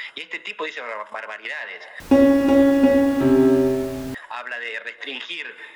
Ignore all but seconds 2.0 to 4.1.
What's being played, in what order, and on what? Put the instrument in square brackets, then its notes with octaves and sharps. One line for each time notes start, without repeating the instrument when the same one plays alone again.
[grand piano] C#4
C#4
C#4
C3